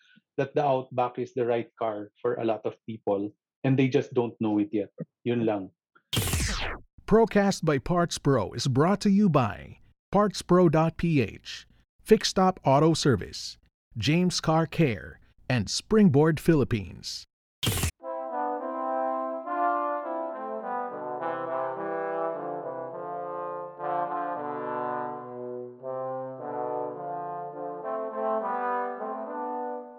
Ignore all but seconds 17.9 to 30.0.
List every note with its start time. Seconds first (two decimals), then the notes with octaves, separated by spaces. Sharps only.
18.01 C4 E4
18.30 B3 D4
18.59 C4 E4
19.45 D4 F4
20.03 C4 E4
20.32 A3 C4
20.61 G3 B3
20.90 B2 D3
21.19 C3 E3
21.47 C3 E3
21.76 E3 G3
22.34 D3 F3
22.63 C3 E3
22.92 D3 F3
23.78 D3 F3
24.07 D3 F3
24.36 B2 D3
25.22 B2
25.80 C3
26.37 B2 D3
26.95 D3 F3
27.53 D3 F3
27.82 A3 C4
28.11 A3 C4
28.40 G3 B3
28.97 A3 C4
29.26 B3 D4